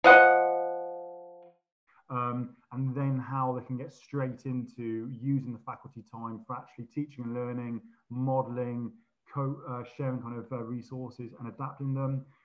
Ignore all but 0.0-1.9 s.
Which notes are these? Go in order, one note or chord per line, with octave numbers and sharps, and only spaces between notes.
F3 D#5 F#5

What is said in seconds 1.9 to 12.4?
Um, and then how they can get straight into using the faculty time for actually teaching and learning, modeling, co uh, sharing kind of uh, resources and adapting them